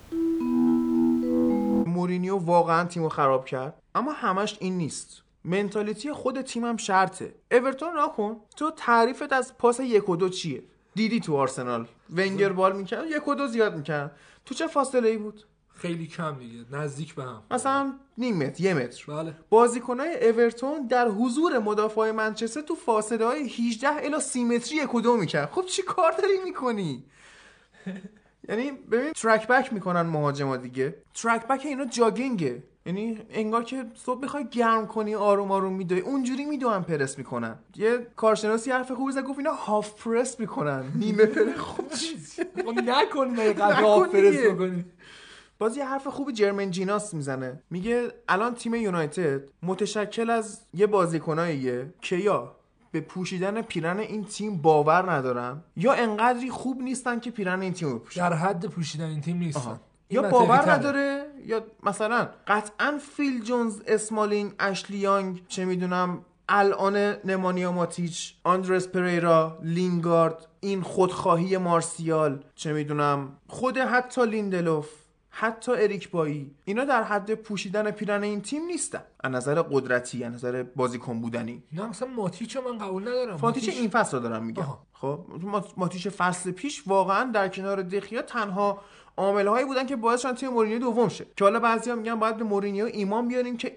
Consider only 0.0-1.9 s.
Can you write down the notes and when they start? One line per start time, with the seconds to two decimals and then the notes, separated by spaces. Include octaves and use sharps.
0.12 E4
0.40 B3
0.67 E4
0.95 B3
1.23 B4
1.50 G#3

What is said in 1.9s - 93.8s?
مورینیو واقعا تیمو خراب کرد اما همش این نیست. mentality خود تیمم شرطه. اورتون نکن تو تعریفت از پاس یک و دو چیه؟ دیدی تو آرسنال. ونگر بال می‌کرد یک و دو زیاد می‌کرد. تو چه فاصله ای بود؟ خیلی کم دیگه نزدیک به هم. مثلا نیم متر یه متر. بله. بازیکنای اورتون در حضور مدافع منچستر تو فاصله های 18 الی 30 متری یک و دو می‌کرد. خب چی کار داری می‌کنی؟ یعنی ببین ترک بک می‌کنن مهاجما دیگه. ترک بک اینا جاگینگه یعنی انگار که صبح بخوای گرم کنی آروم آروم میدوی. اونجوری میدوان پرس می‌کنن. یه کارشناسی حرف خوبی زد گفت اینا هاف پرس می‌کنن. نیمه پرس. خوب خب نکنی دقیقاً هاف پرس بکنی. باز یه حرف خوبی جرمن جیناس می‌زنه. میگه الان تیم یونایتد متشکل از یه بازیکناییه که یا به پوشیدن پیرن این تیم باور ندارن یا انقدری خوب نیستن که پیرن این تیم رو در حد پوشیدن این تیم نیستن. یا باور نداره یا مثلا قطعا فیل جونز اسمالینگ اشلی یانگ چه می‌دونم الان نمانیا ماتیچ آندرس پریرا لینگارد این خودخواهی مارسیال چه می‌دونم خود حتی لیندلوف. حتی اریک بایی. اینا در حد پوشیدن پیرن این تیم نیستن. از نظر قدرتی از نظر بازیکن بودنی. نه مثلا ماتیچو من قبول ندارم. ماتیچ این فصل رو دارم میگم. آها. خب ماتیچ فصل پیش واقعا در کنار دخیا تنها عامل هایی بودن که باعث شدن تیم مورینیو دوم شه. که حالا بعضیا میگن باید به مورینیو ایمان بیاریم که